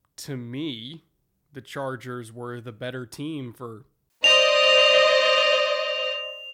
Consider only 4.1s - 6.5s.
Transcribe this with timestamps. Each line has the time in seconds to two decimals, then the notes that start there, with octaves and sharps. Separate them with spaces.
4.24 C5 D5 D#5 F7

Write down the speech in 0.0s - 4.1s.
to me, the Chargers were the better team for